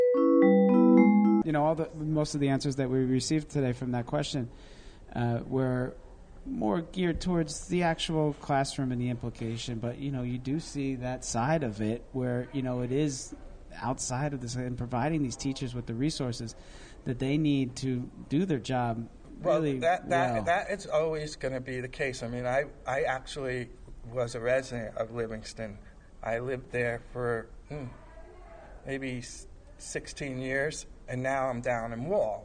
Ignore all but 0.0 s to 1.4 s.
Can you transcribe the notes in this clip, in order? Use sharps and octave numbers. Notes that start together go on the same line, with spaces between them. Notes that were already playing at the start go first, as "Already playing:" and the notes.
Already playing: B4
C#4 E4
G3
B3 E4
G#3
E4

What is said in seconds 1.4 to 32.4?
You know, all the most of the answers that we received today from that question uh, were more geared towards the actual classroom and the implication, but you know, you do see that side of it where you know it is outside of this and providing these teachers with the resources that they need to do their job well, really that that well. that is always going to be the case. I mean, I I actually was a resident of Livingston. I lived there for hmm, maybe 16 years, and now I'm down in Wall.